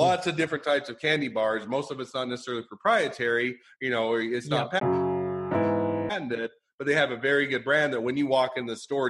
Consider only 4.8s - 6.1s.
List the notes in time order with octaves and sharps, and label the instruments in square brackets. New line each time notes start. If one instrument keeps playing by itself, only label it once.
[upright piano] F#2 C#3 F#3
G#2 E3 B3 E4